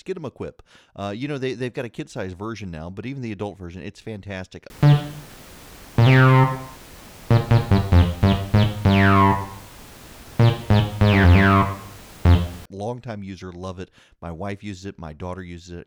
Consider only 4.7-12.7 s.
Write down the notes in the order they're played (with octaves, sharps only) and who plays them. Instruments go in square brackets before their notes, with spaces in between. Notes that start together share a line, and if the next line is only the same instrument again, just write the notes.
[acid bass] D3
A#2
C3
A#2
A#2
G2
F2
G2
G#2
G2
A#2
G#2
G#2
G2
F2
G2
F2